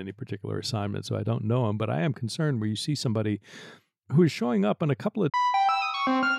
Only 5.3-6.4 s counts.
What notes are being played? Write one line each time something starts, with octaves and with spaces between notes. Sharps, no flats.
B5
G5
E6
D#6
C#6
C4
F6